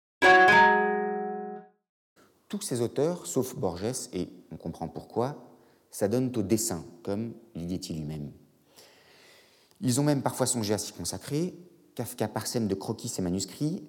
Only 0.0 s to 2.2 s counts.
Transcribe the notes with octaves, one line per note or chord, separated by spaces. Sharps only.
E4 F#4 C#5 F#5
F#3 G#3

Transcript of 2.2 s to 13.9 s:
Tous ces auteurs, sauf Borges, et on comprend pourquoi, s'adonnent au dessin, comme Ligeti lui-même. Ils ont même parfois songé à s'y consacrer, Kafka parsème de croquis ses manuscrits.